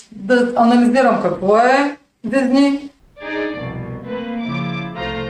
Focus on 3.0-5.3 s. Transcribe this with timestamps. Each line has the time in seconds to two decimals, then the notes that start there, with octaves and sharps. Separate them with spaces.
3.22 D4 D#4 G#4 D5
3.57 C2 F2 B2
4.06 A3 A#3 C4 B4
4.42 C#3 F3 E4 D6
4.95 C2 A3 F4 C5 A#5